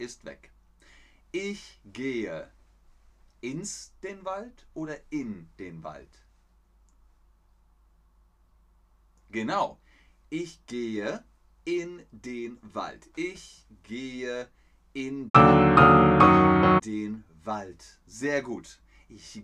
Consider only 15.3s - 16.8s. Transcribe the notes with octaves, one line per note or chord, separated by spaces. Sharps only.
D#2 D3 F#3 D6 E6
D#2 D3 F#3 D#6 F6
F#2 D#3 F#3 C#6 D#6
D#3 F#3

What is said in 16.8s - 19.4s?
den Wald. Sehr gut. Ich